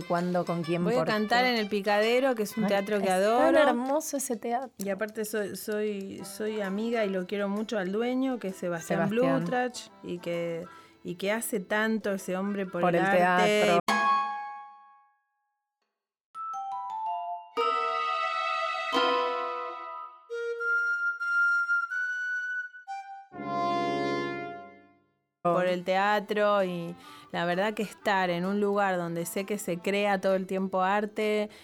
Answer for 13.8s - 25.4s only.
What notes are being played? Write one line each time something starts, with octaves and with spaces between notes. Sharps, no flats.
G#5 C#6
E6
G5
B5
A5
F5
A#4 E5 F#5 D#6 E6
F4 B4 C6
A#4
F6
F6
F#6
G5
C#2 G2 C#3 F4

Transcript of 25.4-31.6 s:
y por el teatro. Y la verdad que estar en un lugar donde sé que se crea todo el tiempo arte